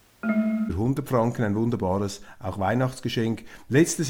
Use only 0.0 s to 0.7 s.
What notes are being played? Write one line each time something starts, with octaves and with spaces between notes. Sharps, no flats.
A3
G#3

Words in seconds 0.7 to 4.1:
100 Franken, ein wunderbares auch Weihnachtsgeschenk. Letztes